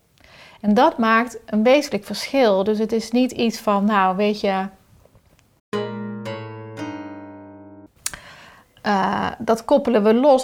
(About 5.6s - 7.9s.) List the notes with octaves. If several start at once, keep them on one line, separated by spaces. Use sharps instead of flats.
A#2 G#3 A#4 B5
A2 C#5 B5
G2 D#4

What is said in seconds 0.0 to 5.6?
En dat maakt een wezenlijk verschil. Dus het is niet iets van, nou weet je,